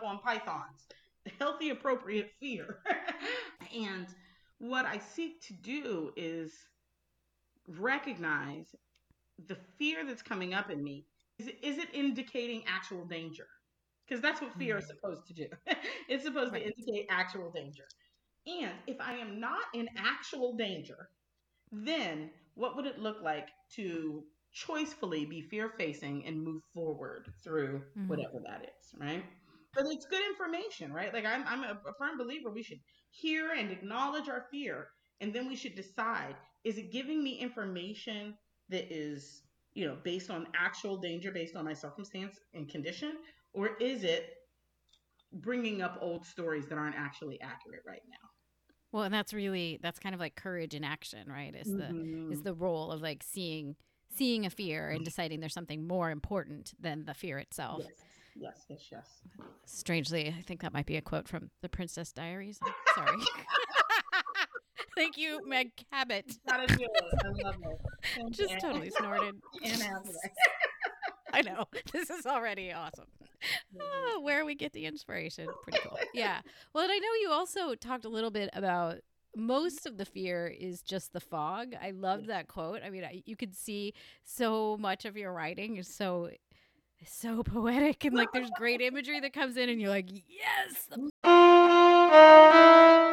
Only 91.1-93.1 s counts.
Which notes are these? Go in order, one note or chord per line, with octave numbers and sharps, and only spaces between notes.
F4
F4
D#4
E4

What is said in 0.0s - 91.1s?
on pythons. Healthy appropriate fear. And what i seek to do is recognize the fear that's coming up in me. Is, is it indicating actual danger? Because that's what fear mm-hmm. is supposed to do. It's supposed right. to indicate actual danger. And if i am not in actual danger then what would it look like to choicefully be fear facing and move forward through mm-hmm. whatever that is, right? But it's good information, right? Like I'm, I'm a, firm believer we should hear and acknowledge our fear, and then we should decide: is it giving me information that is, you know, based on actual danger, based on my circumstance and condition, or is it bringing up old stories that aren't actually accurate right now. Well, and that's really that's kind of like courage in action, right? Is the mm-hmm. is the role of like seeing seeing a fear and mm-hmm. deciding there's something more important than the fear itself. Yes, yes, yes. yes. Strangely, I think that might be a quote from The Princess Diaries. I'm sorry. Thank you, Meg Cabot. Gotta do it. I love it. Just totally snorted. I know. This is already awesome. Oh, where we get the inspiration. Pretty cool. Yeah. Well, and I know you also talked a little bit about most of the fear is just the fog. I loved that quote. I mean, I, you could see so much of your writing is so so poetic and like there's great imagery that comes in and you're like, "Yes, the